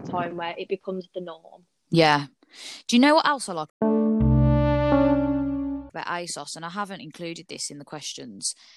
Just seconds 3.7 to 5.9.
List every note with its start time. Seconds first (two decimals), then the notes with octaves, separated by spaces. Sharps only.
3.82 A3 D4
4.20 C2 D4
4.92 C#4